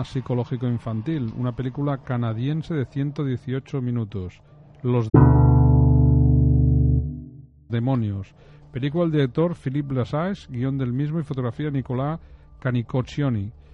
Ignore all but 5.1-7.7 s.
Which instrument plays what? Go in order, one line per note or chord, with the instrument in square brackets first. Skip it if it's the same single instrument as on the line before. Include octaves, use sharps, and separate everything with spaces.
[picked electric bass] D2 B2 D3